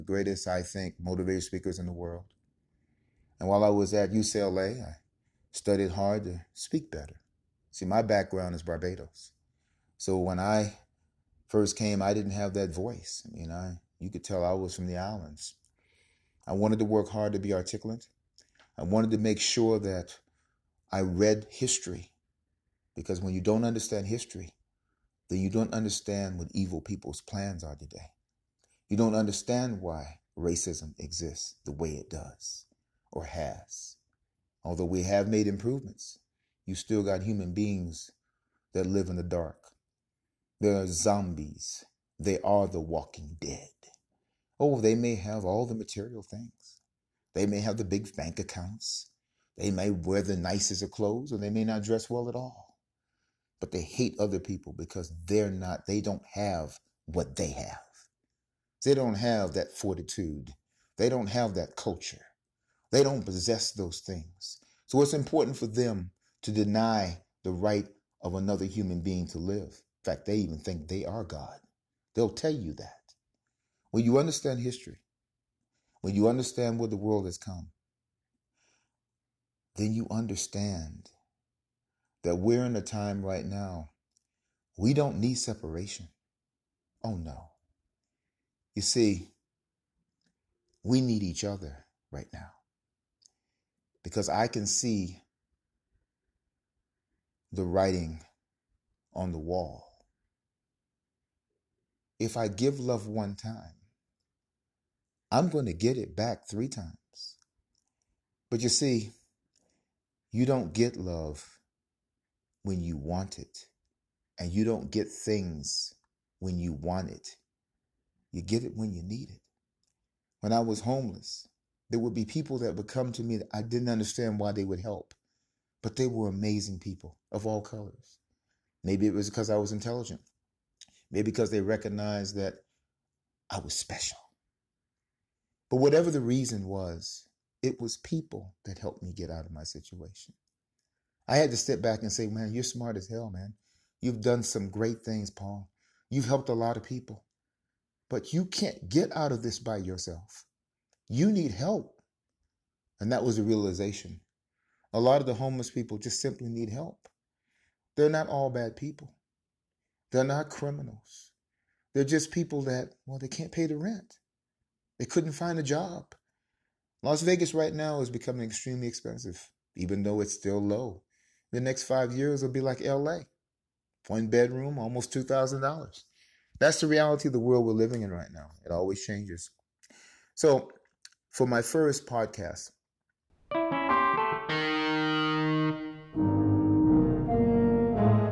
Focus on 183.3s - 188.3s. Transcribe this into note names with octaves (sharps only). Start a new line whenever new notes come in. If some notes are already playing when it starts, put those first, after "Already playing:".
E4 D5
C#4 E4
G4 C6
A3 A4
D#3
G#1 G2 D#4
F1 B1 D#3
G1 A#3 F5
A2 G#3 A3